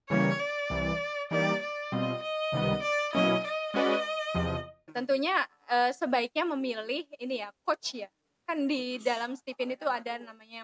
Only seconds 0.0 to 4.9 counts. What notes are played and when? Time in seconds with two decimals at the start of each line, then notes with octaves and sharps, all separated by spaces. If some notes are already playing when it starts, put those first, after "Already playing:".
0.10 C#3 E3 G3 A#3 C#4 C#5
0.40 D5
0.70 C2 C3 E3
1.31 E3 G3 A#3 D#4 G4 D5
1.62 D5
1.92 B2 G3 C4 F4 D#5
2.23 D#5
2.52 C#2 C3 D#3 G3 B3
2.83 D5
3.13 B2 F#3 A#3 C#4 E4 D#5
3.44 D#5
3.74 G#3 C#4 F#4 B4 D5 D#5
4.35 E2 C3 F3